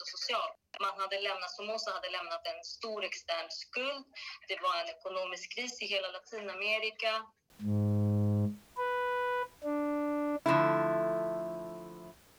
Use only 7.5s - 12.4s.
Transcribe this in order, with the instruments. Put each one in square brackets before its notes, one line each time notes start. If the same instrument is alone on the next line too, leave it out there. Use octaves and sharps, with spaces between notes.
[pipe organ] G#2
B4
D4
[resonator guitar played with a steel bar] D3 F3 A3 E4